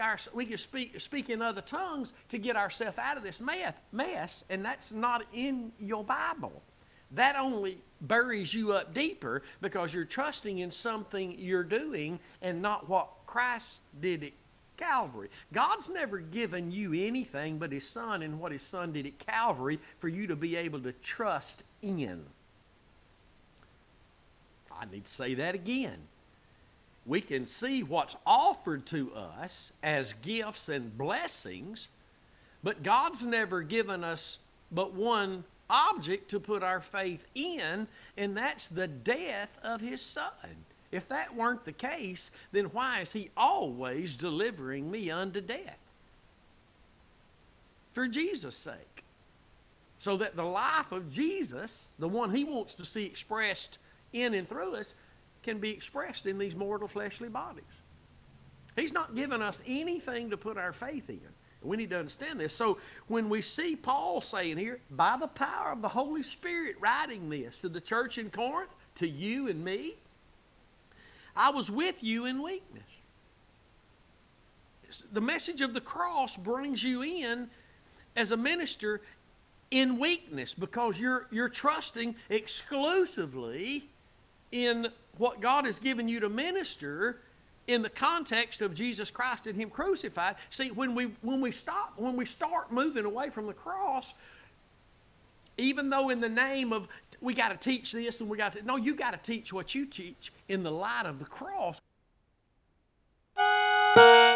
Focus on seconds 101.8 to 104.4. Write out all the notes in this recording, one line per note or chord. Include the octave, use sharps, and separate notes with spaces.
G#4 F#5
A#3 A#4 F#5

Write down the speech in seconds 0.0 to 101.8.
our we can speak speak in other tongues to get ourselves out of this mess, mess, and that's not in your Bible. That only buries you up deeper because you're trusting in something you're doing and not what Christ did at Calvary. God's never given you anything but His Son and what His Son did at Calvary for you to be able to trust in. I need to say that again we can see what's offered to us as gifts and blessings, but God's never given us but one object to put our faith in, and that's the death of His Son. If that weren't the case, then why is He always delivering me unto death? For Jesus' sake. So that the life of Jesus, the one He wants to see expressed in and through us, can be expressed in these mortal fleshly bodies. He's not given us anything to put our faith in. We need to understand this. So when we see Paul saying here, by the power of the Holy Spirit writing this to the church in Corinth, to you and me, I was with you in weakness. The message of the cross brings you in as a minister in weakness because you're, you're trusting exclusively in what God has given you to minister in the context of Jesus Christ and Him crucified. See, when we when we stop when we start moving away from the cross, even though in the name of we got to teach this and we got to no, you got to teach what you teach in the light of the cross